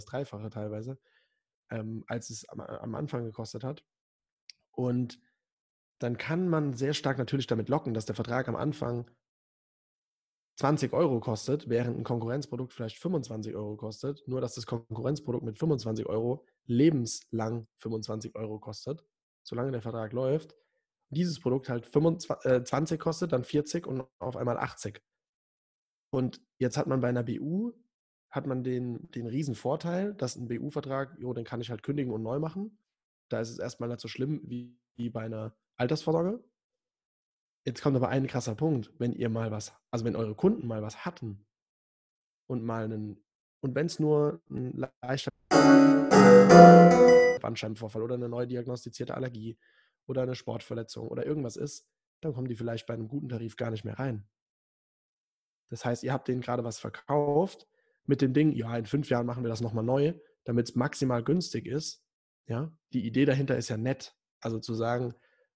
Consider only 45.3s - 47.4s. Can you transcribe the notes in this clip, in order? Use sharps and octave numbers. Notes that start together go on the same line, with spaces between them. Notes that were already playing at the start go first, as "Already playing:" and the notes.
D3 C#4 D#4 F#4
G2 B2 D3 G4 G#4 A#5
F2 G#2 F4 B4 D5 D#6
B3
B5